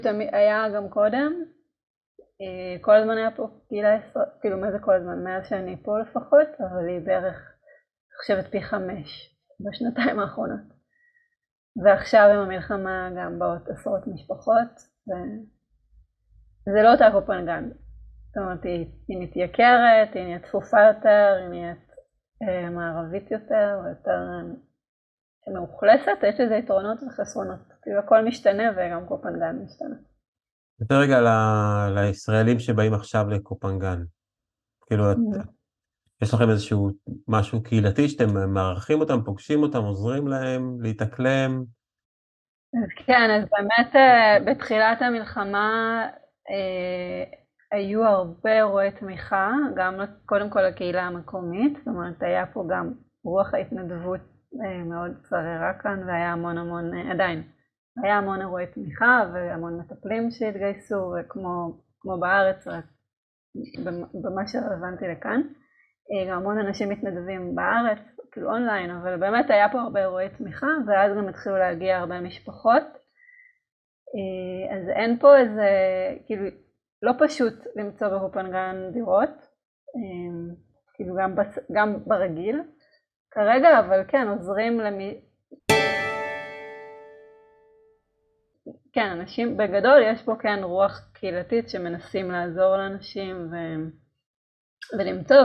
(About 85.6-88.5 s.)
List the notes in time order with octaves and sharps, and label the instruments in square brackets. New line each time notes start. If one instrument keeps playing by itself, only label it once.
[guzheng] A4 D5 E5 G5 A5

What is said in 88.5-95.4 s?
כן, אנשים, בגדול יש פה כן רוח קהילתית שמנסים לעזור לאנשים ו... ולמצוא,